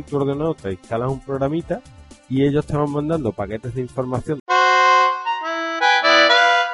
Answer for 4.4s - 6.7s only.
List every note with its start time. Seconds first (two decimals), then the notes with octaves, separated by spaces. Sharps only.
4.50 F#4 C5
5.25 A#5
5.44 E4
5.81 B4 G5 G#5
6.04 B3 E4 D5
6.29 B4 F5